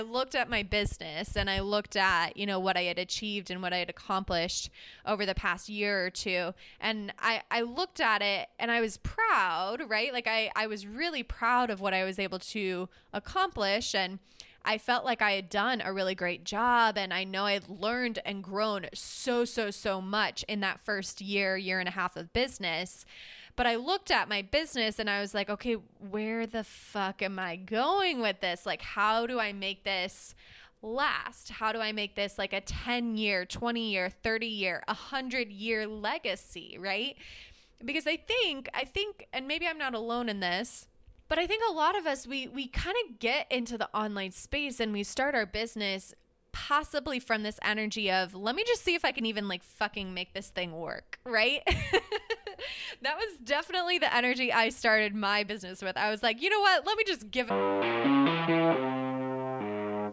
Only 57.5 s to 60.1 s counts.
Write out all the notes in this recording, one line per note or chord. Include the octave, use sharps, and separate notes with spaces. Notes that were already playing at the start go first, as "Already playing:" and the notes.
Already playing: G2
A#2
C#3
E3
E3
C3
G#2